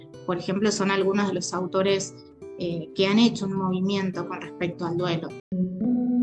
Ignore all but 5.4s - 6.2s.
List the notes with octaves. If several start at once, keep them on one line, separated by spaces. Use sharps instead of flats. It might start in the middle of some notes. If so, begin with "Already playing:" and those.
F#3
A3
B3